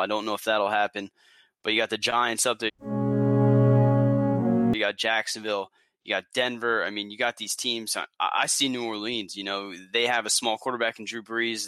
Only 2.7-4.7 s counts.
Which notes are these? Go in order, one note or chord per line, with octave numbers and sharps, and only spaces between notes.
B2 G#3 C#4
A#2 F#3 A#3 C#4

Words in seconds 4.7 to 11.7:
You got Jacksonville. You got Denver. I mean, you got these teams. I, I see New Orleans. You know, they have a small quarterback in Drew Brees.